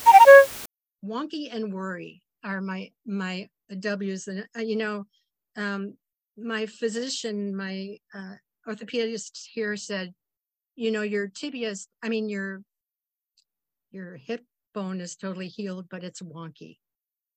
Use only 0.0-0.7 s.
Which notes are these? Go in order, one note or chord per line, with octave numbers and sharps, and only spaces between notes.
A#5
G5
A#5
C#5